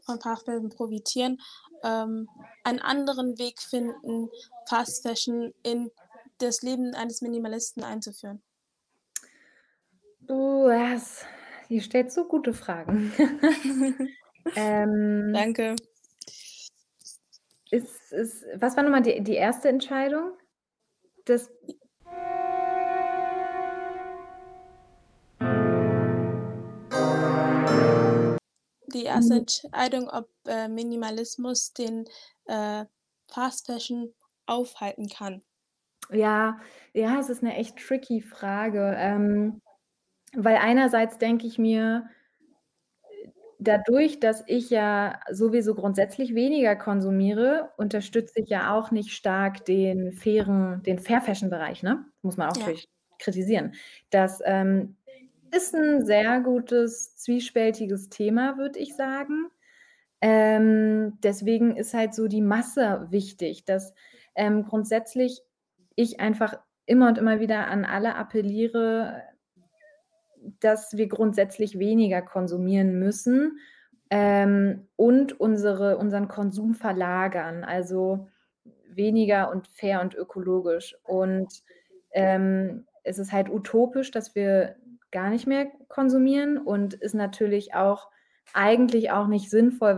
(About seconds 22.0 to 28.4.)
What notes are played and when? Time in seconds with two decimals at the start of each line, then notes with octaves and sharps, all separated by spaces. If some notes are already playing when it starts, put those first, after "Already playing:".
22.10 F4 F#4
25.41 G#2 B2 F3 A3
26.91 C3 D#3 B3 C5 A#5
27.67 A#1 A#2 A4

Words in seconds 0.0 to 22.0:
von Fast Fashion profitieren, ähm, einen anderen Weg finden, Fast Fashion in das Leben eines Minimalisten einzuführen? Du hast, ihr stellt so gute Fragen. ähm, Danke. Ist, ist, was war nochmal die, die erste Entscheidung? Das